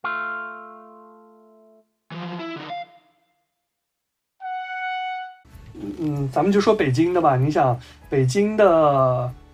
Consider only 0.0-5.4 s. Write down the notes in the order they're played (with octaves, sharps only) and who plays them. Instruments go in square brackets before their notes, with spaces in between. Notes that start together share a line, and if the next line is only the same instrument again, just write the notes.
[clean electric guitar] A3 F4
[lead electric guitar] E3 F3
E4
D3 D#4
F5
[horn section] F#5